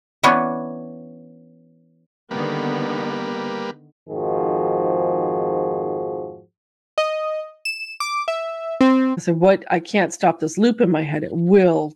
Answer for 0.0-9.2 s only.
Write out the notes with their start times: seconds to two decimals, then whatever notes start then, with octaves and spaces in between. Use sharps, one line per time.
0.23 E3 B3 C#4 D4
2.31 D3 D#3 G3 A#3 B3 B4
4.09 F2 G#2 D#3 F3 F#4 G#4
6.98 D#5
7.65 E7
8.00 D6
8.28 E5
8.81 C4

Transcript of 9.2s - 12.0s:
said, What? I can't stop this loop in my head. It will